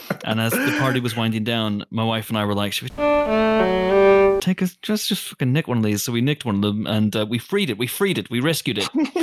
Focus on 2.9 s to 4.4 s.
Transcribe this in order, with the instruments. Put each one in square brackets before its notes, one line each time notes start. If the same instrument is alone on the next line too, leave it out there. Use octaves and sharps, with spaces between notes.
[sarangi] D4
A3
F#3
G3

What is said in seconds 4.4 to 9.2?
take a just just fucking nick one of these?" So we nicked one of them, and uh, we freed it. We freed it. We rescued it.